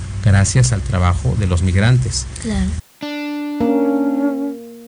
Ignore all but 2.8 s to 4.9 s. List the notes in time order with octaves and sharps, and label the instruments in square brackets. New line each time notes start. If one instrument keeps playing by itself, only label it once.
[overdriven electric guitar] D4
[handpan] A#3 [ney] C#4